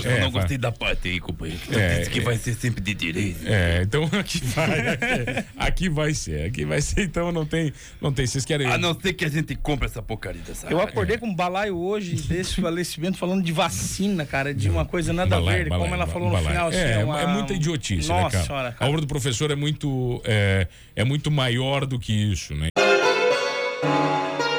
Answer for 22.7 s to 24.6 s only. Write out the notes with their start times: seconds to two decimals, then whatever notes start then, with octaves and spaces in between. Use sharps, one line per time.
22.76 G3 F4 C5
23.02 A4 B4
23.30 B3 C#5
23.82 F#2 D3
24.39 A#4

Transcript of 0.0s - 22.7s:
Eu não gostei da parte aí, companheiro. É, disse que vai ser sempre de direito. É, então aqui vai, aqui, aqui vai ser, aqui vai ser, então não tem, não tem, vocês querem... A não ser que a gente compre essa porcaria dessa Eu acordei com um balaio hoje desse falecimento falando de vacina, cara, de uma coisa nada balai, a ver, balai, como ela falou balai. no final. Assim, é, é, uma... é muita idiotice, né, Nossa, né, cara? Senhora, cara? A obra do professor é muito, é, é muito maior do que isso, né?